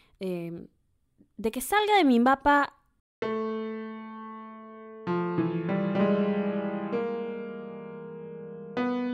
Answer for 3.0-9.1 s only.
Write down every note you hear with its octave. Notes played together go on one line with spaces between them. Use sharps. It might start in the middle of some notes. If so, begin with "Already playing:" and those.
A3
F3
E3
G3
G3
G#3
A#3
B3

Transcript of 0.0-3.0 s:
em, de que salga de mi mapa